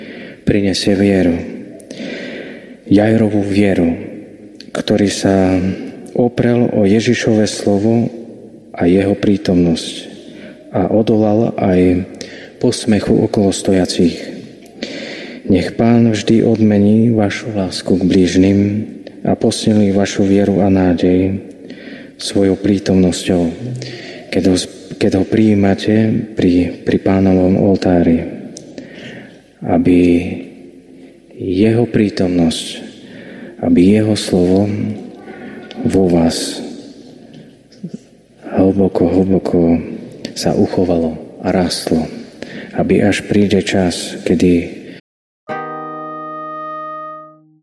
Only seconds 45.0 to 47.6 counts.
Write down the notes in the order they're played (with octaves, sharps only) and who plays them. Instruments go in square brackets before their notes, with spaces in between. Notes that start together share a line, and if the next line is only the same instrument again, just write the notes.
[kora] D#3 B3 G4 [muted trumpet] D#5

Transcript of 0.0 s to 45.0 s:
prinesie vieru. Jajrovú vieru, ktorý sa oprel o Ježišové slovo a jeho prítomnosť a odolal aj posmechu okolo stojacích. Nech Pán vždy odmení vašu lásku k blížnym a posilní vašu vieru a nádej svojou prítomnosťou, keď ho, keď ho prijímate pri, pri pánovom oltári, aby jeho prítomnosť, aby jeho slovo vo vás hlboko, hlboko sa uchovalo a rastlo, aby až príde čas, kedy